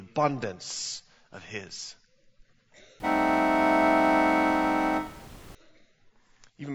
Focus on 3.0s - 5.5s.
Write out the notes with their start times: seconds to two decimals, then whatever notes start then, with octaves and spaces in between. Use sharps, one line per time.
3.03 G3 A3 C4 D#4 E5 F#5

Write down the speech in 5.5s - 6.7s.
Even